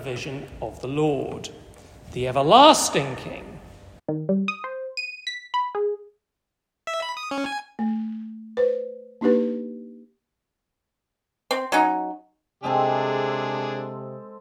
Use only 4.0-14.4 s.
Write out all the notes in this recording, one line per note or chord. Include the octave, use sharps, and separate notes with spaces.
D#3
G3
D#6
C5
D#7
B6
B5
G#4
E5
B5
D#6
C#4
G#5
A3
B4 C5
A#3 D4 D#4 G4 B4
C4
F#3 C#4 D#4
C3 G#3 C4 D4 G#4 A4